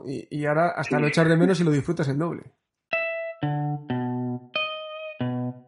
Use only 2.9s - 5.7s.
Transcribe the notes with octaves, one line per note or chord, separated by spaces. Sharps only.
E5
D3
B2
D#5
B2